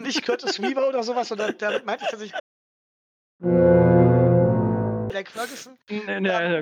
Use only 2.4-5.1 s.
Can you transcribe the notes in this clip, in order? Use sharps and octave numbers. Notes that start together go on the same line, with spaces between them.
F2 B2 F3
A1